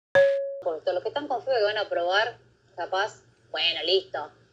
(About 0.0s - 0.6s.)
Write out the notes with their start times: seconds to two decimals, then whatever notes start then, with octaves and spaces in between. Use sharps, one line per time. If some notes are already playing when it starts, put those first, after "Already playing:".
0.15 C#5